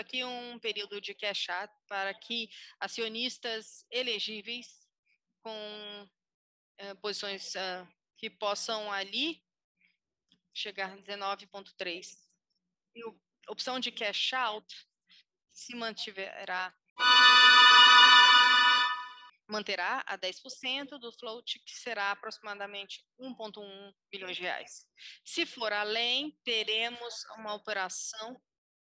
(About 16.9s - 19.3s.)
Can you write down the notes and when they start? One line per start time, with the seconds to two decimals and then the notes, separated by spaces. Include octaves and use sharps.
17.03 B5 D6 D#6 F#6 A6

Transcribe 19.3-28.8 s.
manterá a 10% do float, que será aproximadamente 1,1 bilhões de reais. Se for além, teremos uma operação